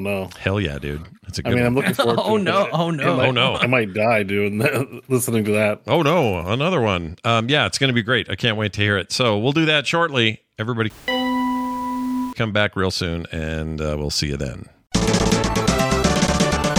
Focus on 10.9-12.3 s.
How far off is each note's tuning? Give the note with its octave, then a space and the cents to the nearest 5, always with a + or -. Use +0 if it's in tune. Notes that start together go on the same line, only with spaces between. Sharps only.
C4 -45 B5 +0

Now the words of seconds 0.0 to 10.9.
no. Hell yeah, dude. That's a good I mean, one. I'm looking forward to Oh, no. Oh, no. I might- Oh, no. I might die doing that, listening to that. Oh no, another one. Um, yeah, it's going to be great. I can't wait to hear it. So we'll do that shortly. Everybody